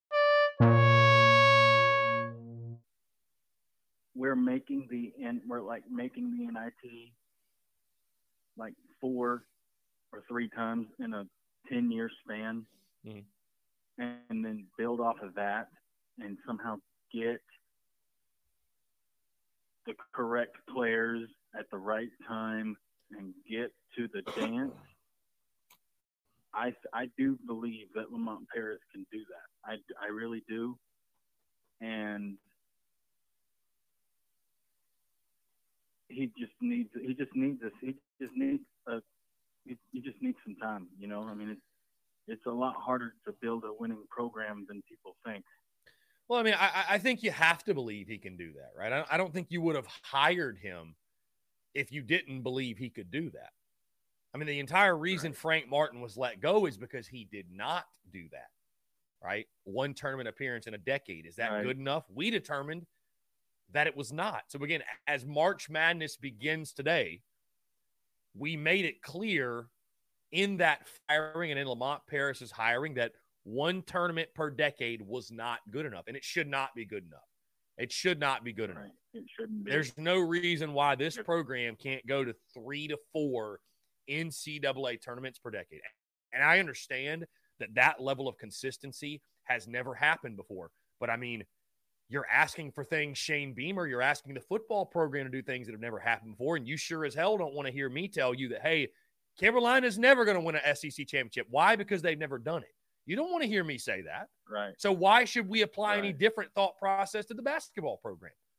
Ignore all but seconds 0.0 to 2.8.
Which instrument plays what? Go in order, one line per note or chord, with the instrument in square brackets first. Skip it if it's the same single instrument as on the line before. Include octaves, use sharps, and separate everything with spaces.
[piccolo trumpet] D5
[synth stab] A#2 [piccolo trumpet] C#5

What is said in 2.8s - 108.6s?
we're making the and we're like making the NIT like four or three times in a ten year span, Mhm. and then build off of that and somehow get the correct players at the right time and get to the dance. I I do believe that Lamont Paris can do that. I, I really do, and he just needs he just needs this he just needs a he, he just needs some time. You know, I mean it's it's a lot harder to build a winning program than people think. Well, I mean, I, I think you have to believe he can do that, right? I, I don't think you would have hired him if you didn't believe he could do that. I mean, the entire reason Frank Martin was let go is because he did not do that, right? One tournament appearance in a decade. Is that Right. good enough? We determined that it was not. So, again, as March Madness begins today, we made it clear in that firing and in Lamont Paris's hiring that one tournament per decade was not good enough, and it should not be good enough. It should not be good enough. Right? It shouldn't be. There's no reason why this program can't go to three to four NCAA tournaments per decade. And I understand that that level of consistency has never happened before. But I mean, you're asking for things, Shane Beamer, you're asking the football program to do things that have never happened before. And you sure as hell don't want to hear me tell you that, hey, Carolina's never going to win an SEC championship. Why? Because they've never done it. You don't want to hear me say that. right. So why should we apply any different thought process to the basketball program?